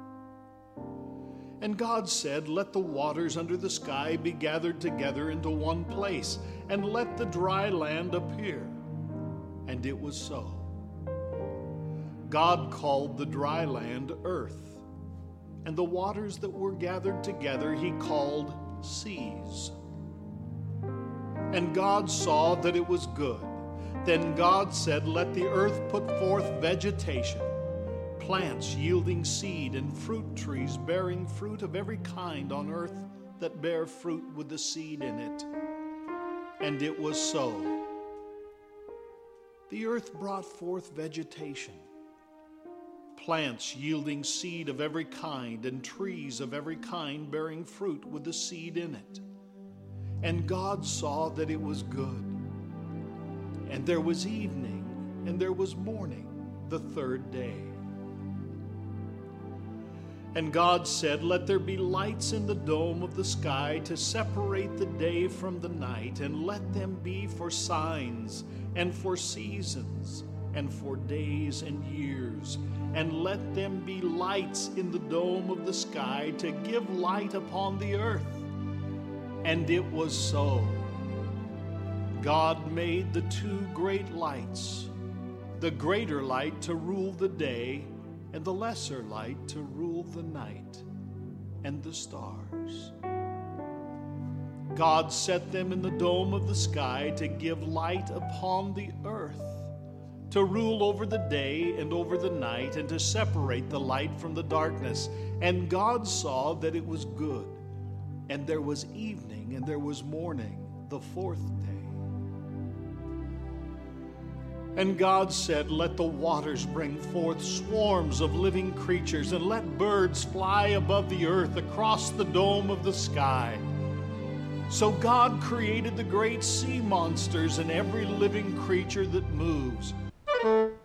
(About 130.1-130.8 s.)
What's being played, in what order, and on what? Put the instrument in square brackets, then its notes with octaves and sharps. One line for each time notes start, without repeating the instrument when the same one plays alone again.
[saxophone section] D5
B4
A#4
A3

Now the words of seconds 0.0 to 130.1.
And God said, Let the waters under the sky be gathered together into one place, and let the dry land appear. And it was so. God called the dry land earth, and the waters that were gathered together he called seas. And God saw that it was good. Then God said, Let the earth put forth vegetation, plants yielding seed, and fruit trees bearing fruit of every kind on earth that bear fruit with the seed in it. And it was so. The earth brought forth vegetation plants yielding seed of every kind, and trees of every kind bearing fruit with the seed in it. And God saw that it was good. And there was evening, and there was morning, the third day. And God said, Let there be lights in the dome of the sky to separate the day from the night, and let them be for signs, and for seasons, and for days and years and let them be lights in the dome of the sky to give light upon the earth. And it was so. God made the two great lights, the greater light to rule the day, and the lesser light to rule the night, and the stars. God set them in the dome of the sky to give light upon the earth to rule over the day and over the night, and to separate the light from the darkness. And God saw that it was good. And there was evening and there was morning, the fourth day. And God said, Let the waters bring forth swarms of living creatures, and let birds fly above the earth across the dome of the sky. So God created the great sea monsters and every living creature that moves